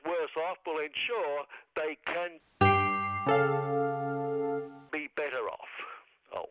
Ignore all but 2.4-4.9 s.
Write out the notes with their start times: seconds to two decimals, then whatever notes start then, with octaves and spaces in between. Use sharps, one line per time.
2.61 G2 G4 G5 C7
3.26 C#3 A4 F5